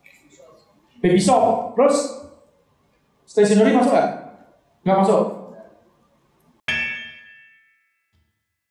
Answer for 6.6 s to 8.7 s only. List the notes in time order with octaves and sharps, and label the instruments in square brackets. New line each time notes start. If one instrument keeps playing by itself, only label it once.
[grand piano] G#6 A6 C#7 D7 E7 G7